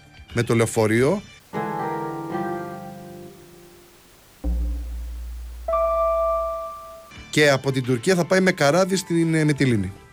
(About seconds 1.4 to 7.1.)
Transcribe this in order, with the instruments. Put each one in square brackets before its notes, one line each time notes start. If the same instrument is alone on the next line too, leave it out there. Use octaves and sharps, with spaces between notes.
[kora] D3 E3 G#3 D4
G4 A#4
G2 F3 G4
[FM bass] A#1
[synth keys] E5 D6